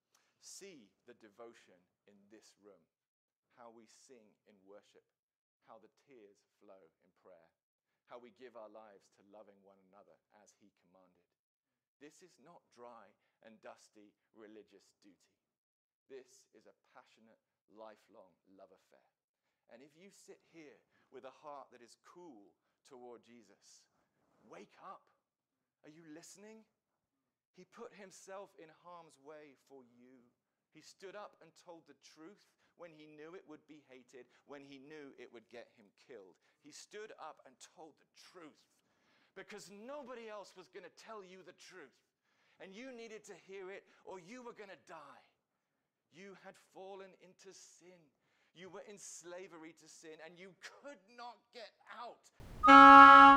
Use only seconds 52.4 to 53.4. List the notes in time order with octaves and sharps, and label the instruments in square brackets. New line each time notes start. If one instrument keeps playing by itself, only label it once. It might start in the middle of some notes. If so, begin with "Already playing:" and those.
[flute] D#6
[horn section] C#4 [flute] E6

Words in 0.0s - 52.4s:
See the devotion in this room, how we sing in worship, how the tears flow in prayer, how we give our lives to loving one another as He commanded. This is not dry and dusty religious duty. This is a passionate, lifelong love affair. And if you sit here with a heart that is cool toward Jesus, wake up. Are you listening? He put himself in harm's way for you. He stood up and told the truth when he knew it would be hated, when he knew it would get him killed. He stood up and told the truth because nobody else was going to tell you the truth. And you needed to hear it or you were going to die. You had fallen into sin. You were in slavery to sin and you could not get out.